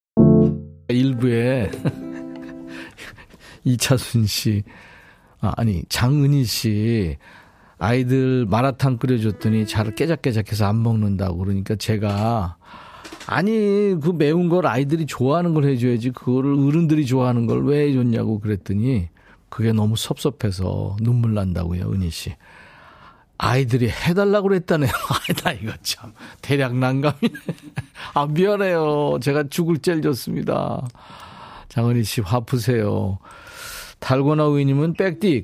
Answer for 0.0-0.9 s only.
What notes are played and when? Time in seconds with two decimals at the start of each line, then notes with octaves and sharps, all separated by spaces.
0.17 F2 D3 F3 A3